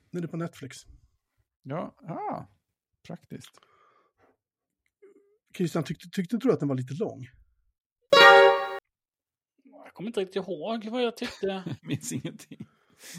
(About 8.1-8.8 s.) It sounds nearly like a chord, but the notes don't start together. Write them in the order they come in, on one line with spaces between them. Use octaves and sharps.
C#5 A#4 G4